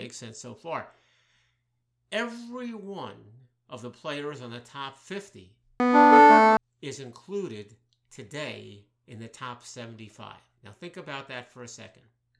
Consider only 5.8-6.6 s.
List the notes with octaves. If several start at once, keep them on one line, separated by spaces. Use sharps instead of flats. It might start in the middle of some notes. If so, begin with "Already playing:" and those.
Already playing: B3
D4
A4
A3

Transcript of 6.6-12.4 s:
is included today in the top 75. Now think about that for a second.